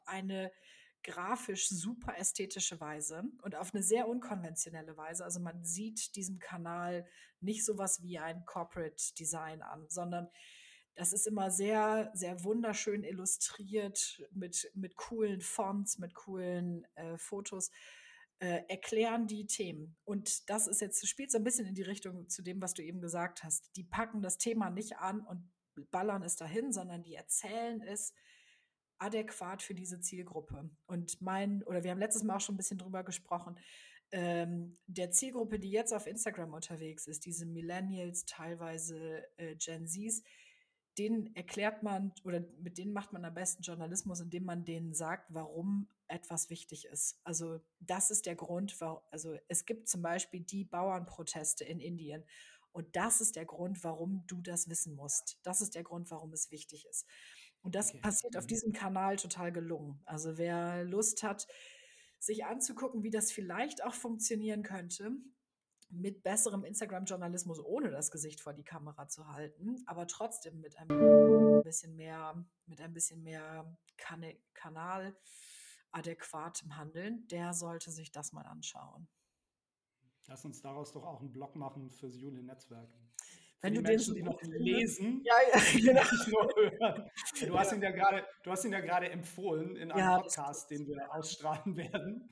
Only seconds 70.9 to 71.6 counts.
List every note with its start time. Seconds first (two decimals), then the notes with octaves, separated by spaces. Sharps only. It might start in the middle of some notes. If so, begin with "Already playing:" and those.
Already playing: D3 D5
71.00 A3
71.28 A3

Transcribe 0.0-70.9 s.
eine grafisch super ästhetische Weise und auf eine sehr unkonventionelle Weise. Also man sieht diesem Kanal nicht sowas wie ein Corporate Design an, sondern das ist immer sehr, sehr wunderschön illustriert mit, mit coolen Fonts, mit coolen äh, Fotos. Äh, erklären die Themen. Und das ist jetzt, spielt so ein bisschen in die Richtung zu dem, was du eben gesagt hast. Die packen das Thema nicht an und ballern es dahin, sondern die erzählen es adäquat für diese Zielgruppe. Und mein, oder wir haben letztes Mal auch schon ein bisschen drüber gesprochen, ähm, der Zielgruppe, die jetzt auf Instagram unterwegs ist, diese Millennials, teilweise äh, Gen Zs, denen erklärt man oder mit denen macht man am besten Journalismus, indem man denen sagt, warum etwas wichtig ist. Also das ist der Grund, warum, also es gibt zum Beispiel die Bauernproteste in Indien und das ist der Grund, warum du das wissen musst. Das ist der Grund, warum es wichtig ist. Und das okay. passiert auf mhm. diesem Kanal total gelungen. Also wer Lust hat, sich anzugucken, wie das vielleicht auch funktionieren könnte, mit besserem Instagram-Journalismus, ohne das Gesicht vor die Kamera zu halten, aber trotzdem mit ein